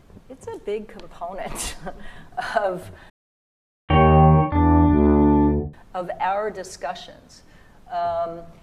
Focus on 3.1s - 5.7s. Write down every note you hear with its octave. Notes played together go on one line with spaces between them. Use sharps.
D#2 D#3 C#5 G5
E2 D4
D2